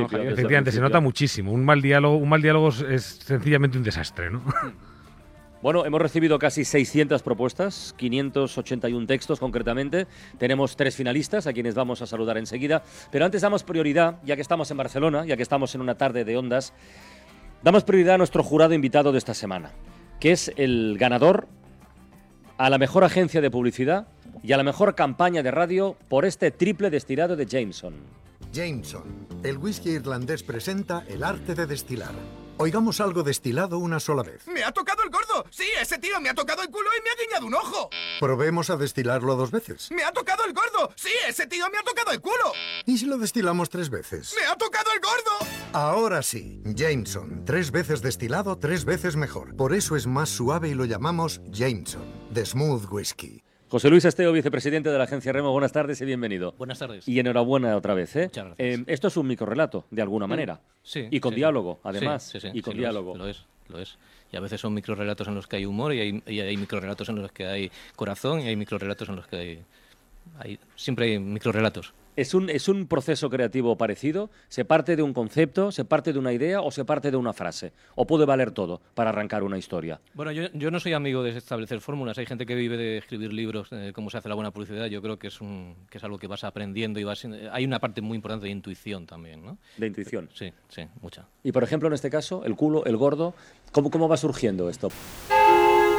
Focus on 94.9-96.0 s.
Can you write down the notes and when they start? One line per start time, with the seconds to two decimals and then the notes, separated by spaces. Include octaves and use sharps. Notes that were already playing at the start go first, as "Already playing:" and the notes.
95.31 G#4 C5 A5
95.46 F4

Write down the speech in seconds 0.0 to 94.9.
Efectivamente, se nota muchísimo. Un mal diálogo, un mal diálogo es sencillamente un desastre, ¿no? Bueno, hemos recibido casi 600 propuestas, 581 textos concretamente. Tenemos tres finalistas a quienes vamos a saludar enseguida. Pero antes damos prioridad, ya que estamos en Barcelona, ya que estamos en una tarde de ondas, damos prioridad a nuestro jurado invitado de esta semana, que es el ganador a la mejor agencia de publicidad y a la mejor campaña de radio por este triple destilado de Jameson. Jameson, el whisky irlandés presenta el arte de destilar Oigamos algo destilado una sola vez. ¡Me ha tocado el gordo! ¡Sí, ese tío me ha tocado el culo y me ha guiñado un ojo! Probemos a destilarlo dos veces. ¡Me ha tocado el gordo! ¡Sí, ese tío me ha tocado el culo! ¿Y si lo destilamos tres veces? ¡Me ha tocado el gordo! Ahora sí, Jameson. Tres veces destilado, tres veces mejor. Por eso es más suave y lo llamamos Jameson, The Smooth Whiskey. José Luis Esteo, vicepresidente de la agencia Remo, buenas tardes y bienvenido. Buenas tardes. Y enhorabuena otra vez. ¿eh? Muchas gracias. Eh, esto es un microrelato, de alguna mm, manera. Sí. Y con diálogo, además. Sí, sí, y con diálogo. Lo es, lo es, Y a veces son microrelatos en los que hay humor y hay, y hay microrelatos en los que hay corazón y hay microrelatos en los que hay... hay siempre hay microrelatos. ¿Es un, ¿Es un proceso creativo parecido? ¿Se parte de un concepto, se parte de una idea o se parte de una frase? ¿O puede valer todo para arrancar una historia? Bueno, yo, yo no soy amigo de establecer fórmulas. Hay gente que vive de escribir libros, de cómo se hace la buena publicidad. Yo creo que es, un, que es algo que vas aprendiendo y vas... Hay una parte muy importante de intuición también, ¿no? De intuición. Sí, sí, mucha. Y, por ejemplo, en este caso, el culo, el gordo, ¿cómo, cómo va surgiendo esto?